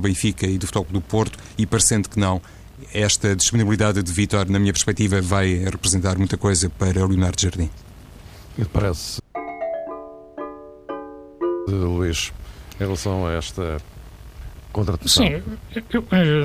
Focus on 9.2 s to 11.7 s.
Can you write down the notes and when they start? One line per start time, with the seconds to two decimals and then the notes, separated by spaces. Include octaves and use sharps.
9.35 D4 F#4 A4 F5 G5
9.48 F5 G5
9.61 E5 F#5
9.74 D5
9.87 D4 F#4 A4
10.38 D4 F#4 A4 D5
10.89 D4 F#4 A4 C#5
11.41 F4 A4 C5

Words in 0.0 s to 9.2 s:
Benfica e do Futebol do Porto e parecendo que não, esta disponibilidade de Vitor, na minha perspectiva, vai representar muita coisa para Leonardo Jardim. Parece,